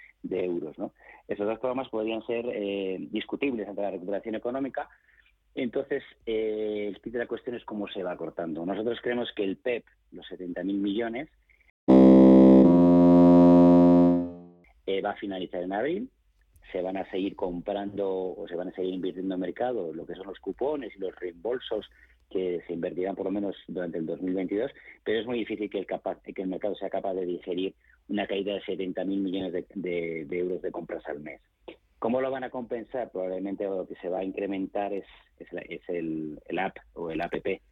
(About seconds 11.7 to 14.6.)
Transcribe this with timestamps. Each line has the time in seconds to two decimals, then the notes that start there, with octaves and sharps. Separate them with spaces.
11.89 C2
12.64 F2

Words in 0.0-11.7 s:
de euros. Esos dos programas podrían ser eh, discutibles ante la recuperación económica. Entonces, eh, el de la cuestión es cómo se va cortando. Nosotros creemos que el PEP, los 70.000 millones,